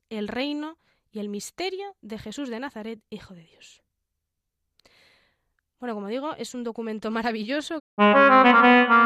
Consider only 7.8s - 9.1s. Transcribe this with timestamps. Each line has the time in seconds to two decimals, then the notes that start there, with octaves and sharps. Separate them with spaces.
7.99 G#3
8.14 C#4
8.29 C4
8.44 B3
8.53 A#3
8.62 B3
8.90 A#3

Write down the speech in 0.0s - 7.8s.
el reino y el misterio de Jesús de Nazaret, Hijo de Dios. Bueno, como digo, es un documento maravilloso